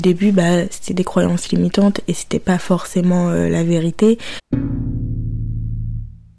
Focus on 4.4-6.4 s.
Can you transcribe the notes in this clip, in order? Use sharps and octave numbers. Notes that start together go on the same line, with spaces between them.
D1 A1 B2 C#4